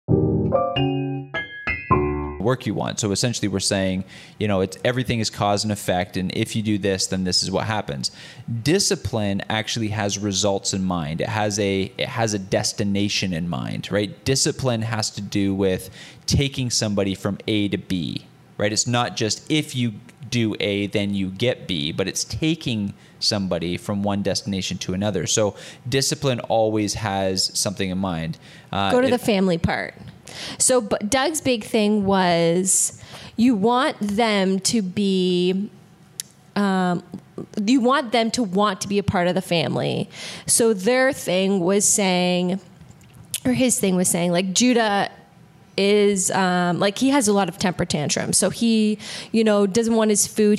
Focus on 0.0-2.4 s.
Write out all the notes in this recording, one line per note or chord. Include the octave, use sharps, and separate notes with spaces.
E1 G#2 D#3 G4
C5 C#5 F5 D6
C#3 F#4 G5 D#7 F7
G#6 C7 G7
B6 C7 D#7 E7
D2 C6 D7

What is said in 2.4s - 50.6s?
work you want. So essentially, we're saying you know it's everything is cause and effect, and if you do this, then this is what happens. Discipline actually has results in mind. It has a it has a destination in mind, right? Discipline has to do with taking somebody from A to B, right? It's not just if you do A, then you get B, but it's taking somebody from one destination to another. So discipline always has something in mind. Uh, Go to it- the family part. So, but Doug's big thing was you want them to be, um, you want them to want to be a part of the family. So their thing was saying, or his thing was saying, like Judah is um, like he has a lot of temper tantrums. So he, you know, doesn't want his food.